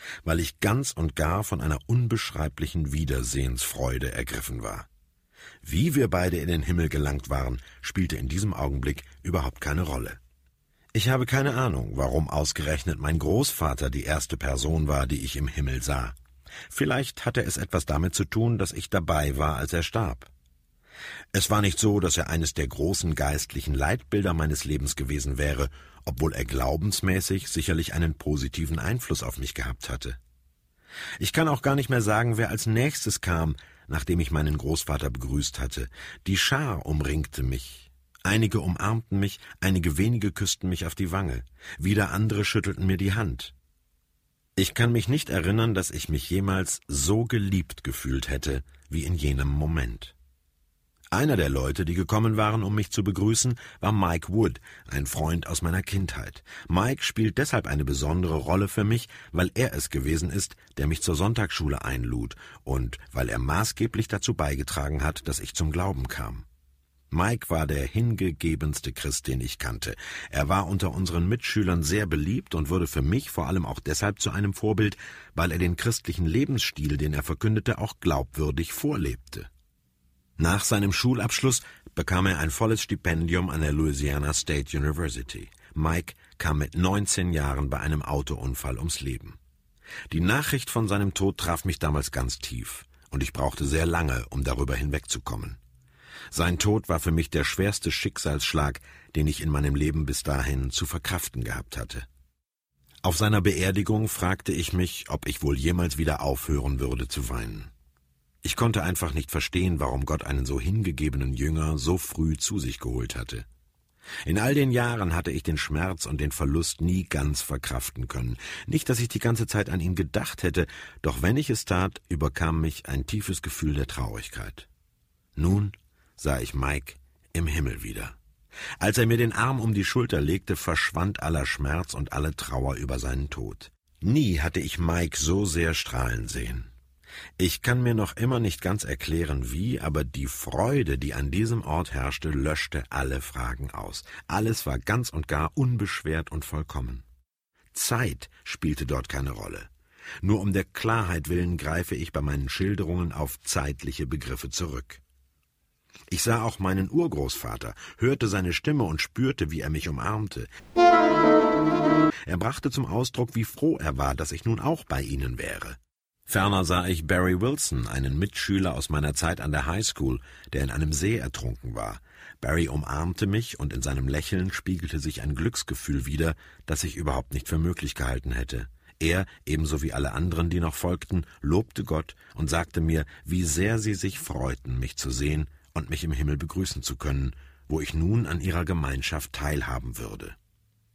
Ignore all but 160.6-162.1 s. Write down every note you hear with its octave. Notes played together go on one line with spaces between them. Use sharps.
A3 F4
A3 E4
D#4
D#3 E4
A3 D#4
A3 E4
D#3
E4
D#3 F4
D#4
D#3 E4